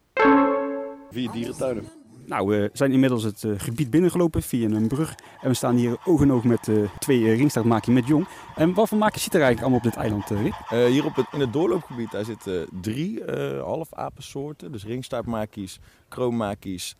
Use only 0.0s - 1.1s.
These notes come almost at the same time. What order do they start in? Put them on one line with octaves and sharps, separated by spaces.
C5 A4 C#5 C#4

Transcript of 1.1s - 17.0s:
vier dierentuinen. Nou, we zijn inmiddels het uh, gebied binnengelopen via een brug. En we staan hier oog in oog met uh, twee uh, met jong. En wat voor maakjes zit er eigenlijk allemaal op dit eiland, Rick? hier op het, in het doorloopgebied daar zitten drie halfapensoorten. Dus ringstaartmakies, kroonmakies